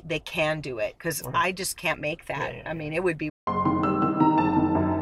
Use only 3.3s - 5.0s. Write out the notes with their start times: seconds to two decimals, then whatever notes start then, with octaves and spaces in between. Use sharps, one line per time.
3.47 F#1 C6
3.65 D#3 C6
3.83 G3 E6
4.02 D#3 E6
4.20 D#3 A#5
4.38 F#1 A5
4.57 D#3
4.75 F#2